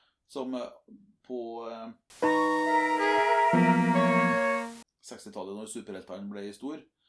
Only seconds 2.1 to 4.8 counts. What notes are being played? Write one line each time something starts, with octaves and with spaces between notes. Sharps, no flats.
D#4 B4 A#5 C#6
A#4 E5
G#4
F3 F#3 A#3 B3
C#5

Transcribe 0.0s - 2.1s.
Som eh, på eh,